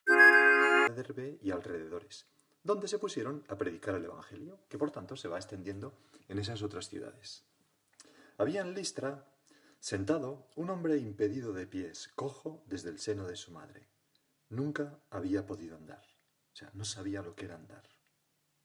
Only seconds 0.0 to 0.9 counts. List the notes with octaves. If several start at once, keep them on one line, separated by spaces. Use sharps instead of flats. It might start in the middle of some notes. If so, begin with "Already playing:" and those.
C#4 F4 G#4 G6
G#6
G6
G6
F6